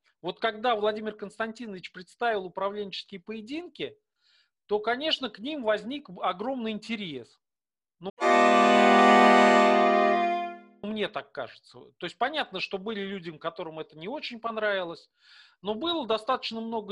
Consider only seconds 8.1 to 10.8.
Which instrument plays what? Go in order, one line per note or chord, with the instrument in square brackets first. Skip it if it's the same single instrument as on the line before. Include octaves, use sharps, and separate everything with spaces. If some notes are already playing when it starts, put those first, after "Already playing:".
[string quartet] G#3 B3 [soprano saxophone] F4 [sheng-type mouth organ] G4 D#5 [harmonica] D5 F#5 A5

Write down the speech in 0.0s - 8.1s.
вот когда Владимир Константинович представил управленческие поединки, то, конечно, к ним возник огромный интерес. Ну,